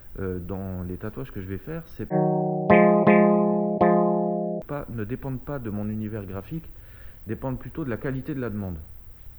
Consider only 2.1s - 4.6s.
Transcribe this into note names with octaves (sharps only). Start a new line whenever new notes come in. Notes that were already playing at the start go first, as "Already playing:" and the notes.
Already playing: D#3 F#3
F3 G#3
F3 G#3
F3 G#3